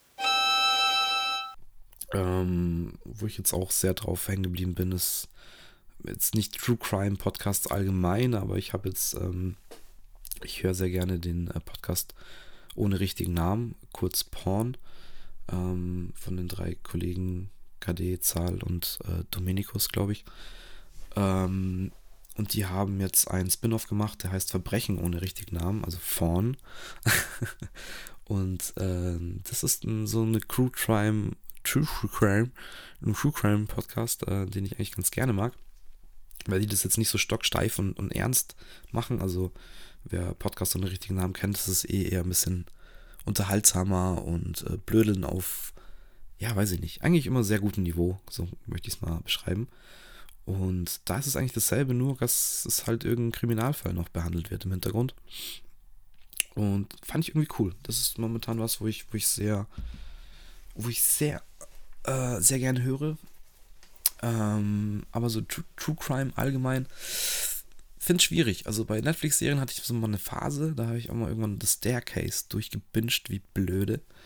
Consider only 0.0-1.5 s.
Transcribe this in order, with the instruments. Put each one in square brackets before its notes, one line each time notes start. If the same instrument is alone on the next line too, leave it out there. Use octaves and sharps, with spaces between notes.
[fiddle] G5 E6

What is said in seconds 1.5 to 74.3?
Ähm, wo ich jetzt auch sehr drauf hängen geblieben bin, ist jetzt nicht True Crime Podcasts allgemein, aber ich habe jetzt, ähm, ich höre sehr gerne den äh, Podcast ohne richtigen Namen, kurz Porn, ähm, von den drei Kollegen KD, Zahl und äh, Dominikus, glaube ich. Ähm, und die haben jetzt einen Spin-off gemacht, der heißt Verbrechen ohne richtigen Namen, also Porn. und äh, das ist ein, so eine Crew Crime, True Crime, ein True Crime Podcast, äh, den ich eigentlich ganz gerne mag. weil die das jetzt nicht so stocksteif und, und ernst machen. Also wer Podcast den richtigen Namen kennt, ist eh eher ein bisschen unterhaltsamer und äh, blödeln auf, ja, weiß ich nicht, eigentlich immer sehr gutem Niveau, so möchte ich es mal beschreiben. Und da ist es eigentlich dasselbe, nur dass es halt irgendein Kriminalfall noch behandelt wird im Hintergrund. Und fand ich irgendwie cool. Das ist momentan was, wo ich, wo ich sehr, wo ich sehr, äh, sehr gerne höre. Ähm, aber so True, True Crime allgemein finde ich schwierig. Also bei Netflix-Serien hatte ich so mal eine Phase, da habe ich auch mal irgendwann The Staircase durchgebinged, wie blöde.